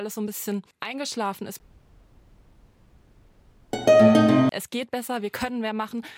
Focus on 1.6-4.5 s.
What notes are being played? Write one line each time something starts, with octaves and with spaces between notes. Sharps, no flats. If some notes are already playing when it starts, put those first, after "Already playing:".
F#5
D#5
A2
D#4
C3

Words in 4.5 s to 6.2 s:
Es geht besser, wir können mehr machen.